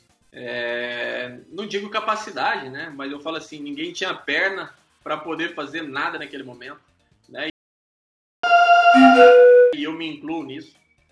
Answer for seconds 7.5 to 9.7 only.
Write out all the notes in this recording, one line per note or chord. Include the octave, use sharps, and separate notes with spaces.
F5
C4
B4